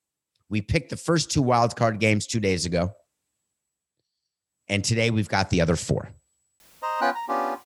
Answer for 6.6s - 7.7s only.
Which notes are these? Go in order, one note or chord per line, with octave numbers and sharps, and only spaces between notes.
C5 D#5 A#5
B3 C#4 F4 G5 F#6
A#5
B3 C#4 D4 F4 G4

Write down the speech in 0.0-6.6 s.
We picked the first two wild card games two days ago. And today we've got the other four.